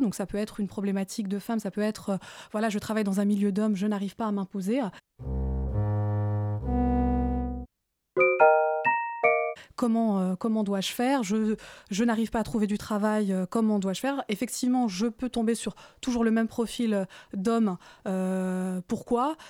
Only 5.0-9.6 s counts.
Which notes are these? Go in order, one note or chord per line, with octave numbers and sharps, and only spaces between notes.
C2
G#2
C2 B3
F#4 C5 D#6 D7
A#4 D#5 G5 A#5 F6 D#7
A#5 A#6 E7
A#4 D#5 F5 D6 C#7 D7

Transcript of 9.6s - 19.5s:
Comment euh, comment dois-je faire? Je je n'arrive pas à trouver du travail euh, comment dois-je faire? Effectivement je peux tomber sur toujours le même profil d'homme pourquoi?